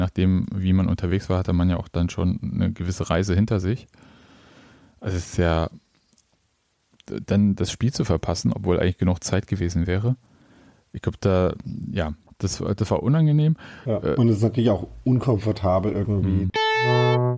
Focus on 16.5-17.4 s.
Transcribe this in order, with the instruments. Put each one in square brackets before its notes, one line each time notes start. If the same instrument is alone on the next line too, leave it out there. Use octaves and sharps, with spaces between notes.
[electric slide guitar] A4
[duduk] B2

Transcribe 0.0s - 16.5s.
nachdem, wie man unterwegs war, hatte man ja auch dann schon eine gewisse Reise hinter sich. Also es ist ja dann das Spiel zu verpassen, obwohl eigentlich genug Zeit gewesen wäre. Ich glaube, da, ja, das, war- das war unangenehm. ja. Äh, Und es ist natürlich auch unkomfortabel irgendwie Mhm.